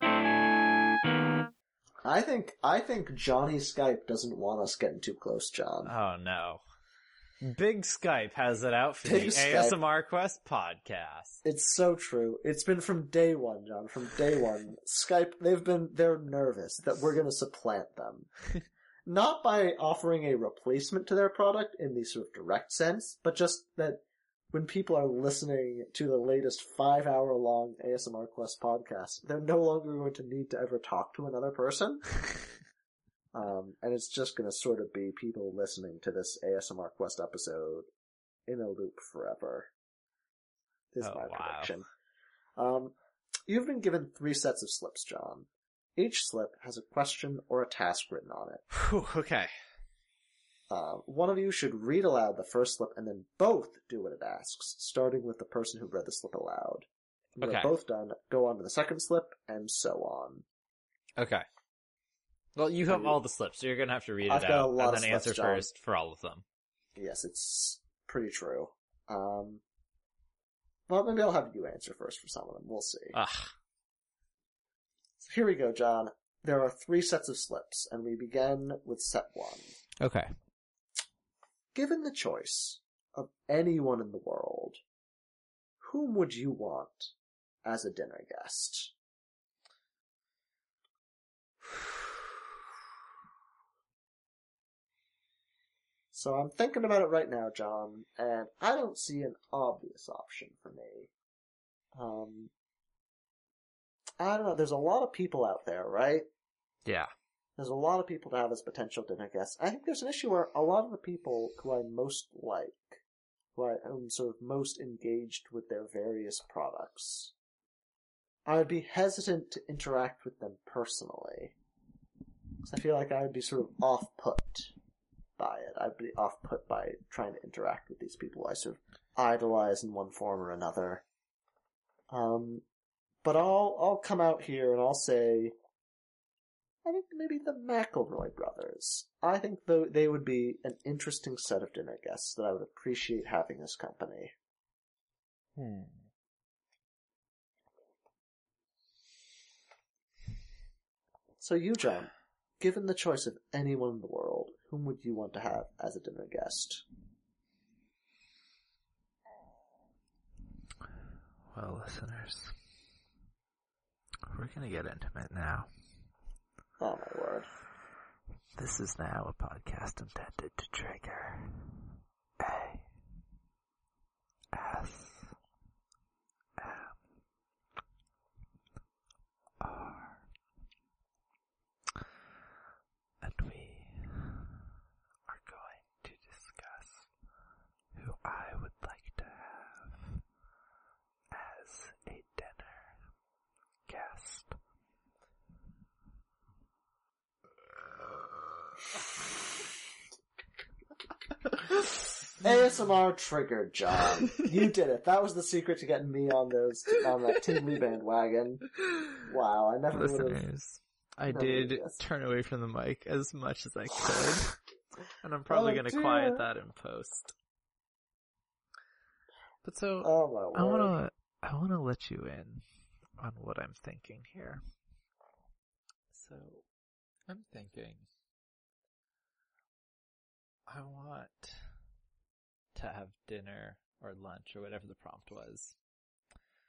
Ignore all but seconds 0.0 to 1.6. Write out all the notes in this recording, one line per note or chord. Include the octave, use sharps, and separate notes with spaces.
A3 C4 D4 E4
G#5
D#3 A#3 B3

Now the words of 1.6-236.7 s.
I think I think Johnny Skype doesn't want us getting too close, John. Oh no. Big Skype has it out for Big the Skype. ASMR Quest podcast. It's so true. It's been from day one, John. From day one, Skype. They've been. They're nervous that we're going to supplant them, not by offering a replacement to their product in the sort of direct sense, but just that when people are listening to the latest five-hour-long ASMR Quest podcast, they're no longer going to need to ever talk to another person. Um, and it's just going to sort of be people listening to this ASMR Quest episode in a loop forever. Is Oh, my wow. prediction. Um, you've been given three sets of slips, John. Each slip has a question or a task written on it. Whew, okay. Uh, one of you should read aloud the first slip and then both do what it asks, starting with the person who read the slip aloud. When Okay. they're both done, go on to the second slip, and so on. Okay. Well, you have all the slips, so you're gonna have to read I've it out and then answer John. first for all of them. Yes, it's pretty true. Um, well, maybe I'll have you answer first for some of them. We'll see. Ugh. So here we go, John. There are three sets of slips, and we begin with set one. Okay. Given the choice of anyone in the world, whom would you want as a dinner guest? So I'm thinking about it right now, John, and I don't see an obvious option for me. Um, I don't know, there's a lot of people out there, right? Yeah. There's a lot of people to have as potential dinner guests. I think there's an issue where a lot of the people who I most like, who I am sort of most engaged with their various products, I would be hesitant to interact with them personally. Because I feel like I would be sort of off-put by it. I'd be off-put by trying to interact with these people I sort of idolize in one form or another. Um, but I'll, I'll come out here and I'll say, I think maybe the McElroy brothers. I think though they would be an interesting set of dinner guests that I would appreciate having as company. Hmm. So you, John, given the choice of anyone in the world, whom would you want to have as a dinner guest? Well, listeners, we're gonna get intimate now. Oh my word. This is now a podcast intended to trigger A S M R. And we are going to discuss who I would like to have as a dinner guest. ASMR triggered, John. You did it. That was the secret to getting me on those on that tingly bandwagon. Wow, I never. Listeners, I did turn away from the mic as much as I could. and I'm probably Oh, gonna quiet that in post. But so, Oh. I wanna, I wanna let you in on what I'm thinking here. So, I'm thinking, I want to have dinner or lunch or whatever the prompt was